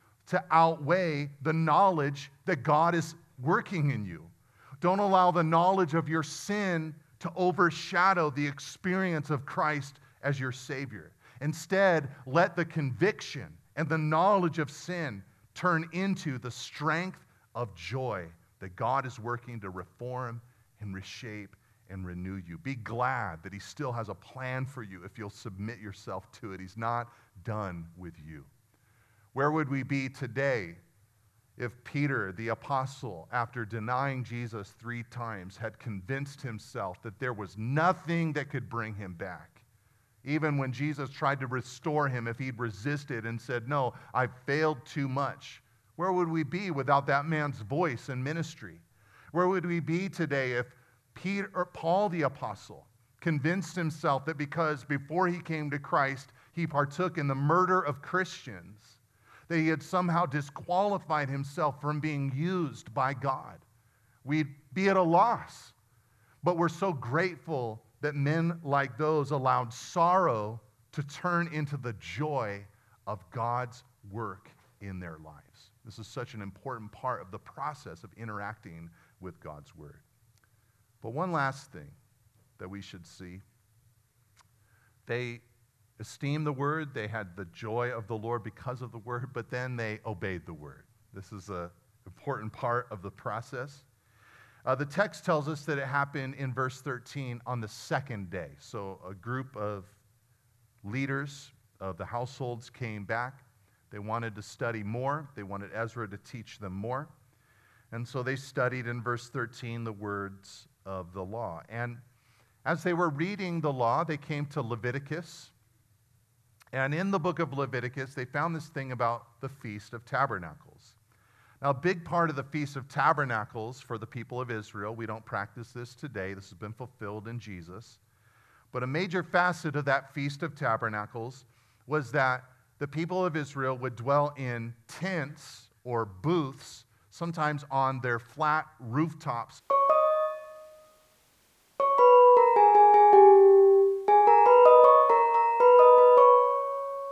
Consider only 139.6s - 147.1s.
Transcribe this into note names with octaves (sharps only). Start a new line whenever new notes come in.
C#5 C#6
D#5 D#6
C#5 C#6
B4 B5
A#4 A#5
G#4 G#5
G#4 G#5
G#4 G#5
G4 G5
G#4 G#5
A#4 A#5
B4 B5
D#5 D#6
C#5 C#6
A#4 A#5
A#4 A#5
B4 B5
D#5 D#6
B4 B5
C#5 C#6